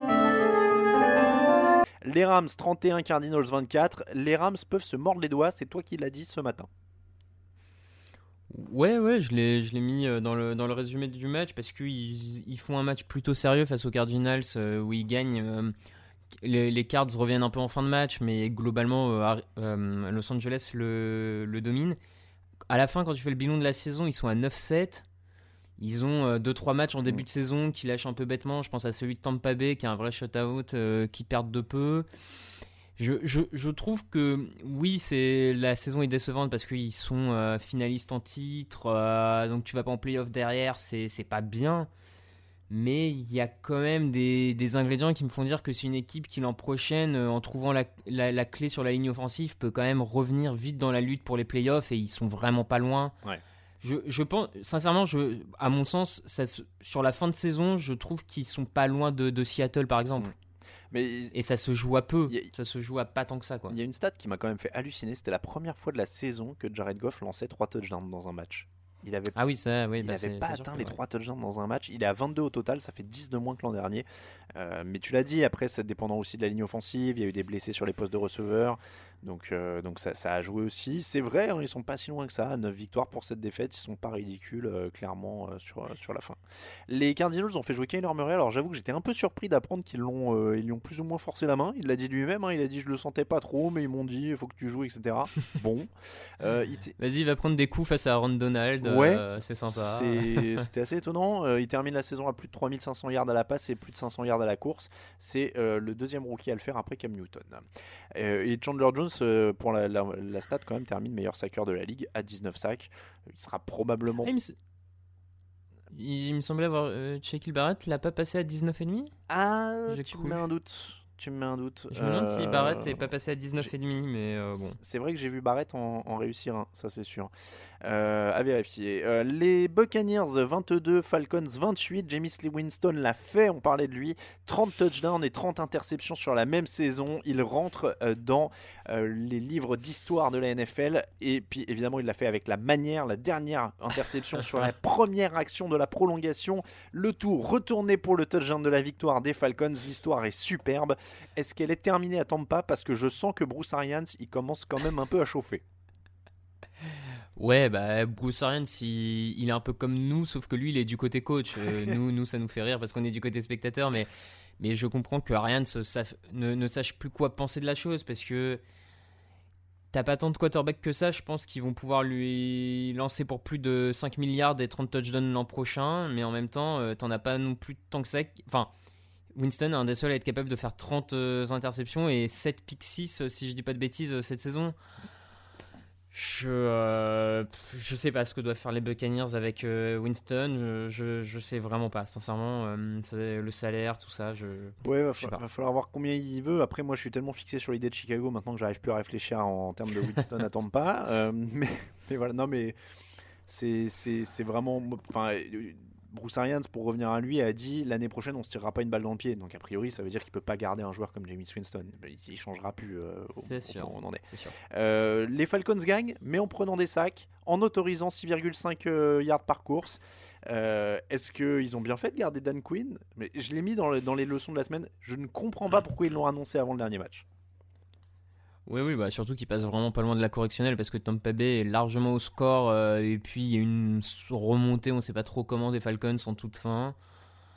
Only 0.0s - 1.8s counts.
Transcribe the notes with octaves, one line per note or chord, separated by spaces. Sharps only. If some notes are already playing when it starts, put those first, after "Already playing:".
Already playing: C4 D4
A3 E5
A4
G#4
G#4
A3 G#4
G#5
C4
B3 D5
C4 A5
D4 D5
F4
F4